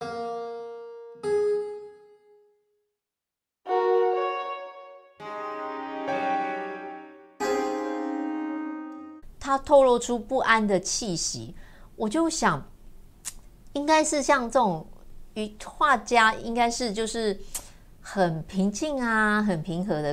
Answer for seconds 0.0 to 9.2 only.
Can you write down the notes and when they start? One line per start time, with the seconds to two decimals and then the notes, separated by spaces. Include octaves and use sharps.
0.01 A#3
1.24 G#4
3.66 F#4 A#4
4.12 C#5
5.20 G#3 C#4 D#4 G4
6.08 F#3 G3 C#5 G5
7.40 C4 C#4 D#4 F4 G4 G#4